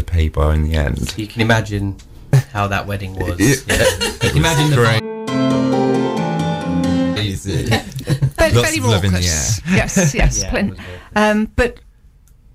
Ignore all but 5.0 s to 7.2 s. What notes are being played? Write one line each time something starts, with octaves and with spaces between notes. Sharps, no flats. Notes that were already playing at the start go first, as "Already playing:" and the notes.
Already playing: A3
C3 C5 E5
A#4 D5
A3 G4 A#4
F4 A4
E3 D4
D4
F2
C4